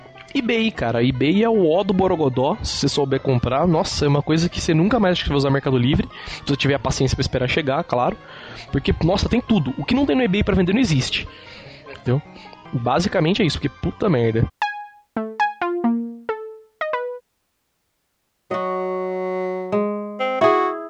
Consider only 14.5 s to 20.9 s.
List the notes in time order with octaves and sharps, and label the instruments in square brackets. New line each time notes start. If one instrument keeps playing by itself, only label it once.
[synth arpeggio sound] G#5
A3
G#5
F4
A#3
A4
D#5
B4
[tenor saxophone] F#3 [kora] F#4 D#5
[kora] G#3
[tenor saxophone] C4
[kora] E4 G#4 [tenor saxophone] F#4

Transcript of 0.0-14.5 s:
eBay, cara. eBay é o ó do Borogodó, se você souber comprar. Nossa, é uma coisa que você nunca mais acha que vai usar Mercado Livre. Se você tiver a paciência pra esperar chegar, claro. Porque, nossa, tem tudo. O que não tem no eBay para vender não existe. Entendeu? Basicamente é isso, porque puta merda.